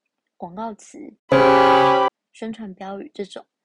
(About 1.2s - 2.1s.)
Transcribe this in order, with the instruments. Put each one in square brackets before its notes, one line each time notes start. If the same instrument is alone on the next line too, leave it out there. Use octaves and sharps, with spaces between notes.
[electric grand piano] C#3 [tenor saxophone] C#4 [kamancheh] G4 B5 [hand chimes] C5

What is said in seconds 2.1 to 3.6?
宣传标语这种，